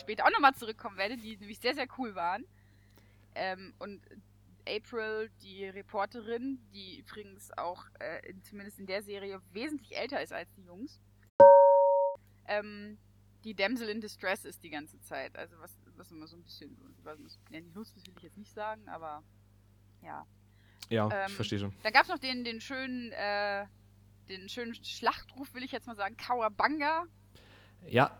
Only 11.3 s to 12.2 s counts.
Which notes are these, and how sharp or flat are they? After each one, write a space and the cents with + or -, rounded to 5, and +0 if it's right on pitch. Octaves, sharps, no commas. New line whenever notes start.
C#5 +20 A#5 +0